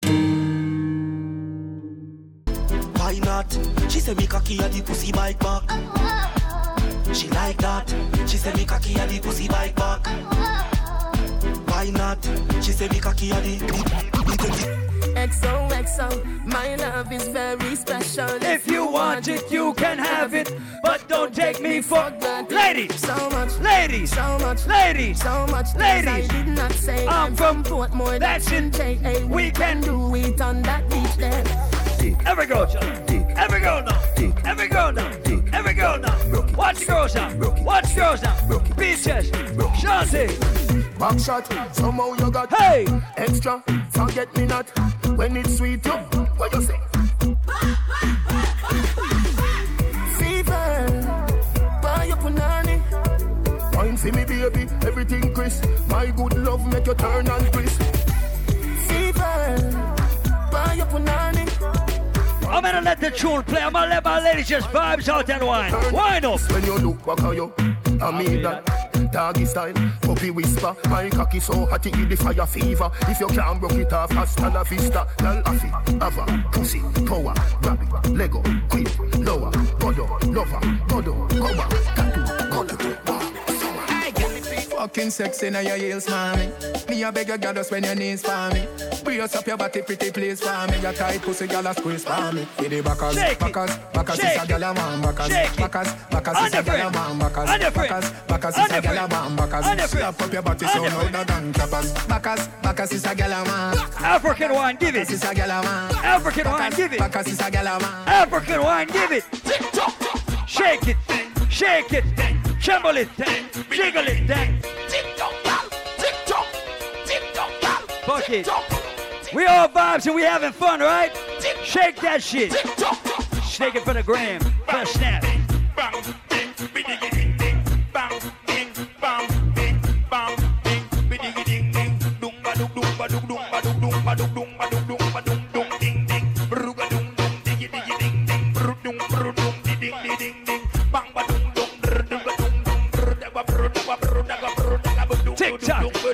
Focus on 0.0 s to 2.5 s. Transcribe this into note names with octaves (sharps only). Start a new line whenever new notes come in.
G2 D#3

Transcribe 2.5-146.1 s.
Why not? She say me cocky at the pussy bike back. She like that. She say me cocky at the pussy bike back. Why not? She say me cocky at the. XOXO, my love is very special. If you want it, you can have it, but don't take me for granted. Ladies, so much, ladies, so much, ladies, so much. ladies. I did not say I'm I'm from from Portmore. That's in JA. We can do it on that beach there. Every girl, every girl now, every girl now, every girl now. Watch the girls now, watch the girls now. Beaches, Shanty. Back shot, somehow you got hey extra. Forget me not when it's sweet. You, what you say? Fever, buy your punani. Wine for me, baby, everything crisp. My good love make you turn and crisp. Fever, buy your punani. I'm gonna let the tune play. I'm gonna let my ladies just vibes out and wine. Wine up. When you look back at you, I mean that doggy style, puppy whisper. My cocky so hot it give the fire fever. If you can't broke it off, hasta la vista. Girl, affy, ava, pussy, power, grab it, Lego, quick, lower, godo, lover, godo, cover, Fucking sexy now your heels, mommy. Me a beg your girl just when your knees for me. Brace up your body, pretty please for me. Your tight pussy, girl a squeeze for me. Get the backers, Shake it. backers, backers is a girl a man. Backers, backers, backers is a girl a man. Backers, On your friend. backers, backers is a girl a man. Backers, slap up your body so louder than clappers. Backers, backers is a girl a man. African wine, give it. Is a girl a man. African wine, give it. Backers is a girl a man. African wine, give it. Shake it, shake it, tremble it, jiggle it, Fuck it. We all vibes and we having fun, right? Shake that shit. Shake it for the gram, for the snap. Tick tock,